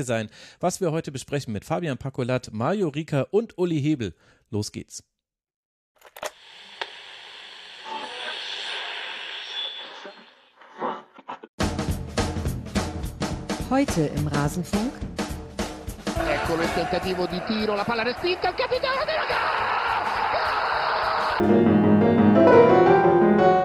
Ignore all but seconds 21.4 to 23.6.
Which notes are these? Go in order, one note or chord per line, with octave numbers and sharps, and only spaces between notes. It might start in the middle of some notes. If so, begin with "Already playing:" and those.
Already playing: G#2 F4
A#3
G#2
G#2
A#3
G#2
C4 E4
B4
A#2 A#4
F4
C4 F#4
F3 G4
F3
G#3
F#3 F#4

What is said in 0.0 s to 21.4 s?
sein, was wir heute besprechen mit Fabian Pacolat, Mario Rika und Uli Hebel. Los geht's. Heute im Rasenfunk. Eccolo il tentativo di tiro, la palla respinta, il capitano della